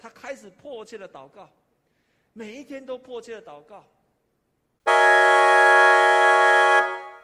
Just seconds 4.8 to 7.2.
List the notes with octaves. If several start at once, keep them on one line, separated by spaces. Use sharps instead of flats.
F#4 A#4 C#5 D#5 E5 G#5